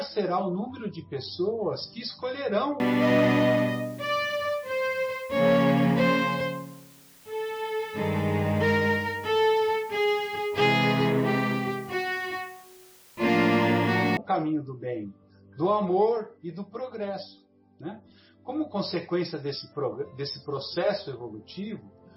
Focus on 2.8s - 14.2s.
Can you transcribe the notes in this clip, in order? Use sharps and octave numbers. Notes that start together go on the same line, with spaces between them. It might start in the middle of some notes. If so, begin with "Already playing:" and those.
Already playing: B2 G3 B3 D4
D#5
D5
C5
C#3 F3 A#3 C#4 C#5
C5
A4
G2 D#3 G#3
A#4
A4
G#4
C3 E3 G#3 G#4
G4
F#4
A2 F3 A#3 D4 F4
F#4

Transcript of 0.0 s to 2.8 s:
será o número de pessoas que escolherão